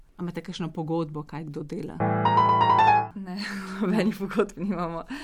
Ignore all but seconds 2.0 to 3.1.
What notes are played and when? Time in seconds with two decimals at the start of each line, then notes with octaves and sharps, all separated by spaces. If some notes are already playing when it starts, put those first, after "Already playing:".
Already playing: A2 E3 G3
2.25 A#5
2.37 B5
2.49 B5
2.61 A#5
2.70 B5
2.79 A5
2.87 G#5